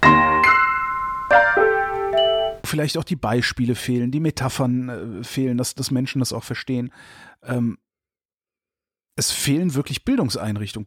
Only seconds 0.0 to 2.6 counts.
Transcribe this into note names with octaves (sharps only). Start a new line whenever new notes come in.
D#2 D#3 C6 A#6 E7
E6 F#6 C7
D5 F5 A#5 G6
G4 A4
E5 F#7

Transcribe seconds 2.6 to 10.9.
vielleicht auch die Beispiele fehlen, die Metaphern äh, fehlen, dass, dass Menschen das auch verstehen. Ähm, es fehlen wirklich Bildungseinrichtungen,